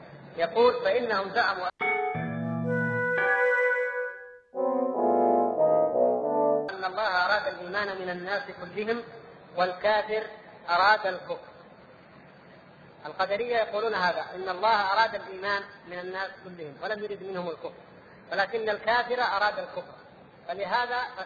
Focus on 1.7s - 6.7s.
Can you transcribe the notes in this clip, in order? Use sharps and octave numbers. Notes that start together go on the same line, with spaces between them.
G#4 A4 F#5
A#2 E3 D5
B4
G4 C#5 G5
F#3 B3 C4
A2 G3 G#3 B3 E4 F4
A1 D#2 D#3 D#4
B1
D3 A3 B3 D4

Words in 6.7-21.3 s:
أن الله أراد الإيمان من الناس كلهم والكافر أراد الكفر. القدرية يقولون هذا إن الله أراد الإيمان من الناس كلهم ولم يرد منهم الكفر ولكن الكافر أراد الكفر. فلهذا